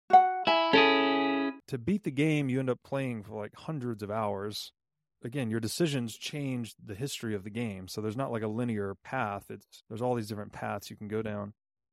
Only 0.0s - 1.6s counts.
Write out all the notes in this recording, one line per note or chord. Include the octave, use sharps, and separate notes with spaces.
F#4 F#5
E4 E5 G#5
C#4 E4 G#4 A4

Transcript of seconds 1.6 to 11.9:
To beat the game, you end up playing for like hundreds of hours. Again, your decisions change the history of the game. So there's not like a linear path. It's there's all these different paths you can go down.